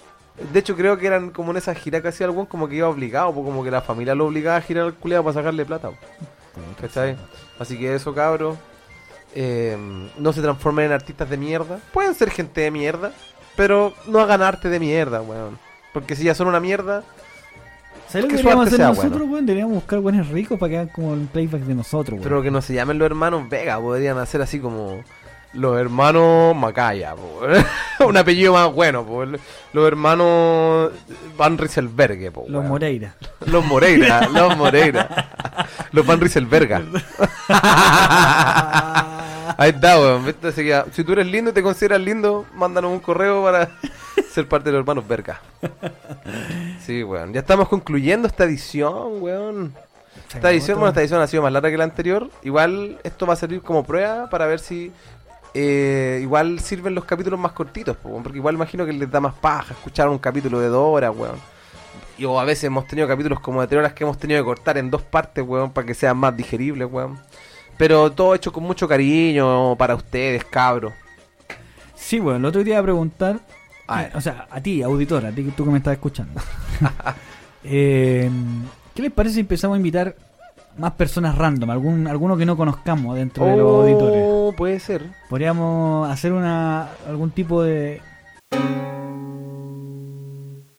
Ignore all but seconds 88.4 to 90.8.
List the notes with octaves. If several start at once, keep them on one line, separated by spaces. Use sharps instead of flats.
C#3 C4 C#4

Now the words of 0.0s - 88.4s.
De hecho, creo que eran como en esa gira que hacía el weón, como que iba obligado, pues como que la familia lo obligaba a girar al culiado para sacarle plata. po. ¿Cachai? Así que eso, cabros. eh, no se transformen en artistas de mierda. Pueden ser gente de mierda, pero no hagan arte de mierda, weón. Porque si ya son una mierda, ¿Sabes lo que deberíamos hacer nosotros, bueno. weón? Deberíamos buscar buenos ricos para que hagan como el playback de nosotros, weón. pero que no se llamen los hermanos Vega, podrían hacer así como los hermanos Macaya, un apellido más bueno, po. los hermanos Van Rieselbergue, po, Los. Moreira. Los Moreira, los Moreira. Los Van Rieselberga. Ahí está, weón. ¿viste? Así que, si tú eres lindo y te consideras lindo, mándanos un correo para ser parte de los hermanos Verga. Sí, weón. Ya estamos concluyendo esta edición, weón. Esta edición, bueno, esta edición ha sido más larga que la anterior. Igual esto va a servir como prueba para ver si eh, igual sirven los capítulos más cortitos, porque igual imagino que les da más paja escuchar un capítulo de dos horas, weón. Y o a veces hemos tenido capítulos como de tres horas que hemos tenido que cortar en dos partes, weón, para que sean más digeribles, weón. Pero todo hecho con mucho cariño para ustedes, cabros. Sí, weón, el otro día iba a preguntar. A o sea, a ti, auditor, a ti que tú que me estás escuchando. Eh, ¿Qué les parece si empezamos a invitar más personas random, algún, alguno que no conozcamos dentro de los auditores. Oh, puede ser. Podríamos hacer una algún tipo de.